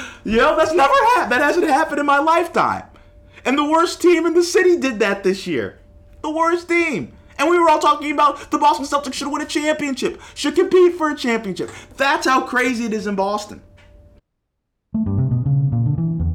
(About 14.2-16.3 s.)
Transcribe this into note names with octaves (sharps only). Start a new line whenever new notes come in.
A3
G2
C3
B2
C#3
A#2
D3
E3
E2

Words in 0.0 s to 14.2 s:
Know, that's never happened. That hasn't happened in my lifetime. And the worst team in the city did that this year. The worst team. And we were all talking about the Boston Celtics should win a championship, should compete for a championship. That's how crazy it is in Boston.